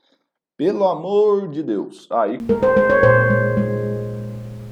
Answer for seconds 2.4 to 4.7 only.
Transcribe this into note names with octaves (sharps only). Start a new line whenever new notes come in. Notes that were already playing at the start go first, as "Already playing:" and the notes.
Already playing: A#3
G#3 A#4
C5
G#3 C5
C#5
A#2 C5
G#3
G#3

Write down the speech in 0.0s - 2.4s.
Pelo amor de Deus. Aí